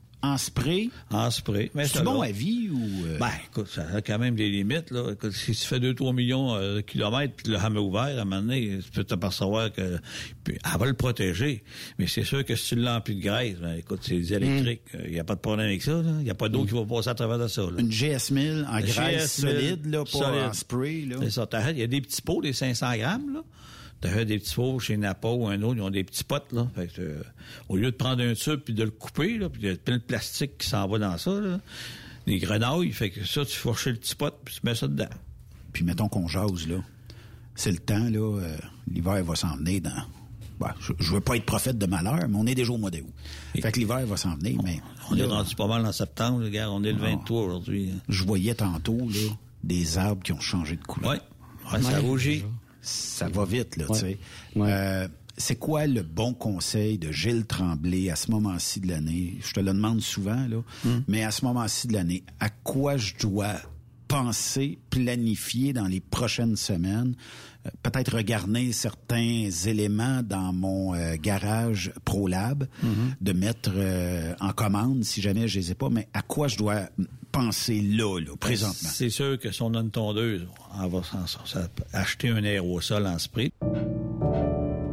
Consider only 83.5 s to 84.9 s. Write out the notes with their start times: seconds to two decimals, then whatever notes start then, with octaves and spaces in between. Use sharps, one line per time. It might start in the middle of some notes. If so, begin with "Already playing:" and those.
83.61 B1 A2 E3 D5
84.21 E1 D2 D3 F#3 D5
84.31 E5
84.42 D5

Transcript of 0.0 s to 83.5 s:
En spray? En spray. Mais C'est bon à vie ou... euh, Ben, écoute, ça a quand même des limites, là. Écoute, si tu fais 2-3 millions euh, de kilomètres puis le ham est ouvert, à un moment donné, tu peux t'apercevoir que, puis, elle va le protéger. Mais c'est sûr que si tu l'emplis de graisse, ben, écoute, c'est des électriques. Il n'y a pas de problème avec ça. Il n'y a pas d'eau qui va passer à travers de ça, là. Une GS1000 en graisse GS1000, solide, là, pas solide. en spray, là. C'est ça. Il y a des petits pots, des 500 grammes, là. T'as des petits pots chez Napa ou un autre, ils ont des petits potes, là. Fait que, euh, au lieu de prendre un tube puis de le couper, là, puis il y a plein de plastique qui s'en va dans ça, là. Des grenouilles, fait que ça, tu fourches le petit pot puis tu mets ça dedans. Puis mettons qu'on jase, là. C'est le temps, là. euh, L'hiver va s'en venir dans... Bah, je, je veux pas être prophète de malheur, mais on est déjà au mois d'août. Fait que l'hiver va s'en venir, mais... On là, est rendu pas mal en septembre, gars. On est le Ah. 23 aujourd'hui. hein. Je voyais tantôt, là, des arbres qui ont changé de couleur. Ouais. Ouais, ça rougit. Ça va vite, là, Ouais. tu sais. Euh, c'est quoi le bon conseil de Gilles Tremblay à ce moment-ci de l'année? Je te le demande souvent, là, Hmm. mais à ce moment-ci de l'année, à quoi je dois penser, planifier dans les prochaines semaines? Euh, Peut-être regarder certains éléments dans mon euh, garage ProLab, Hmm. de mettre euh, en commande si jamais je les ai pas, mais à quoi je dois penser là, là, présentement? C'est sûr que si on a une tondeuse, on va acheter un aérosol en spray.